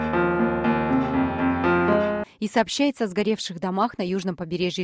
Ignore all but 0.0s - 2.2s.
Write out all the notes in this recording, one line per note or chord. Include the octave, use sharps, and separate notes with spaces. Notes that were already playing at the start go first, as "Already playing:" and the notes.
Already playing: D#2
F3
D#2
D#2
C3
F2
F2
F3
G#3